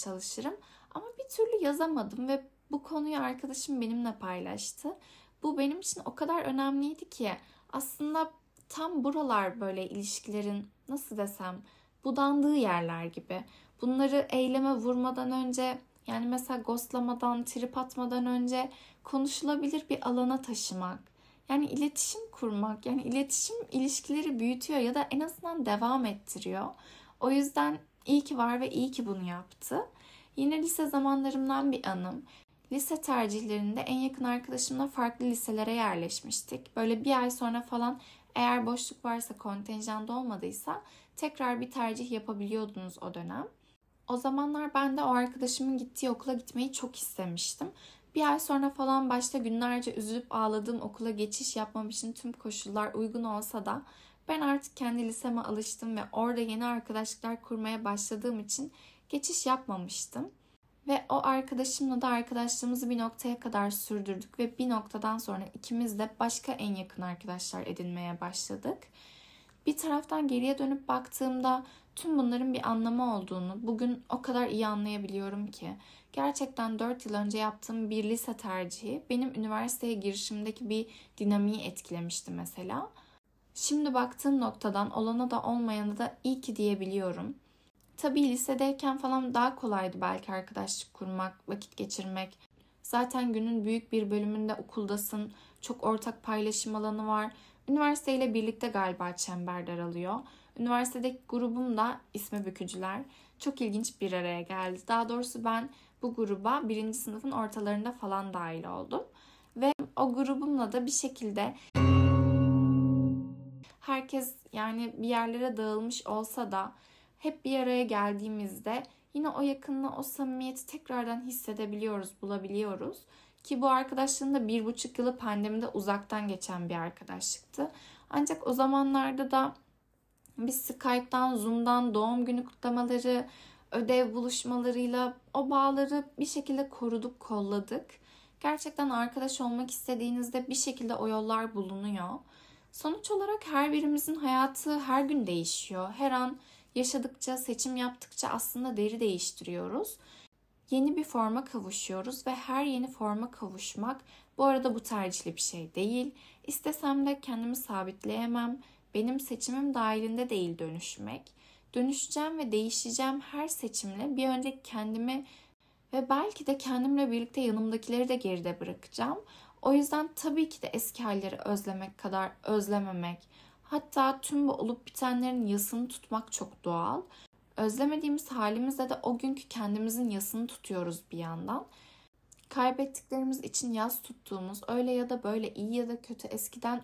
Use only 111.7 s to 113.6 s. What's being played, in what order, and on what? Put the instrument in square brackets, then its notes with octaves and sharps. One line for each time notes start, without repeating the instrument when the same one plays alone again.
[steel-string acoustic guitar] F#2 C3 C#5